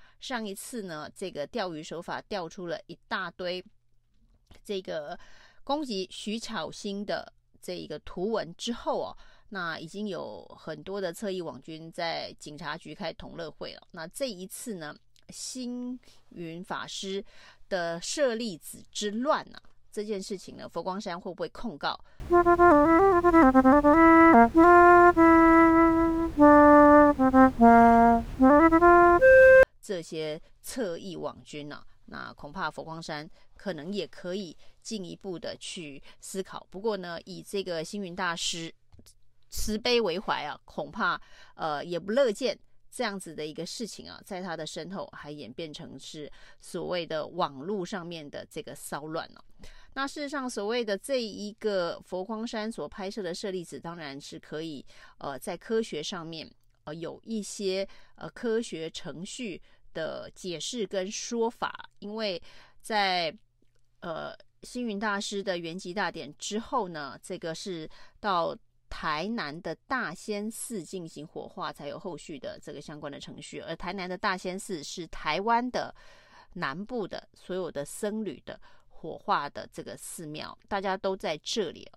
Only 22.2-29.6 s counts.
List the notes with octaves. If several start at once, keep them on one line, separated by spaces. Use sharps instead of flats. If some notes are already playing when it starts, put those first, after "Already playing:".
F4
F4
F4
D4
E4
G4
F4
F4
E4
C4
C4
C4
D4
D4
E4
A#3
E4
F4
E4
D4
C4
C4
A#3
C4
D4
E4
E4
F4
C5